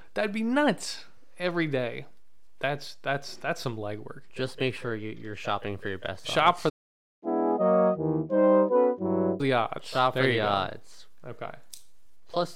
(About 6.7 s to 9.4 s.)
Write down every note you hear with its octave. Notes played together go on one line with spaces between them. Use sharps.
G#3 B3 D4 E4 G#4
F#3 A#3 C#5 D#5
D#2 D#3 E3
G3 D#4 C5
B3 C#4 F#4 A4 B4
G2 F#3 E4